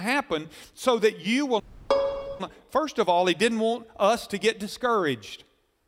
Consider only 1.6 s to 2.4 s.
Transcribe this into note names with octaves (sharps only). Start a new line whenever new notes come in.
C#5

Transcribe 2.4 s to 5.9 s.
Not. First of all, he didn't want us to get discouraged.